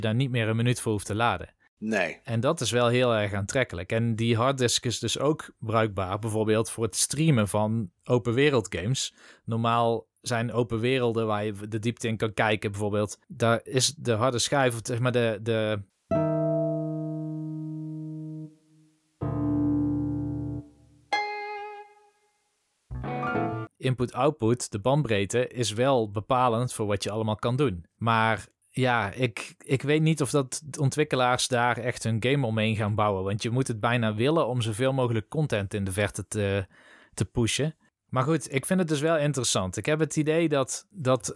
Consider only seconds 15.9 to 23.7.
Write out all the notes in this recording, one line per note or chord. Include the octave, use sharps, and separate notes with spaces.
D#3 E5
D2 A#2
G#4 G#5 C7
B1 B2
C#2 A2 C#3 B3
D6 F6
A#2 E3 A3 E4 A4 F5
A#2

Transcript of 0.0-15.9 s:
daar niet meer een minuut voor hoeft te laden. Nee. En dat is wel heel erg aantrekkelijk. En die harddisk is dus ook bruikbaar, bijvoorbeeld voor het streamen van open wereld games. Normaal zijn open werelden waar je de diepte in kan kijken, bijvoorbeeld. Daar is de harde schijf, zeg maar de, de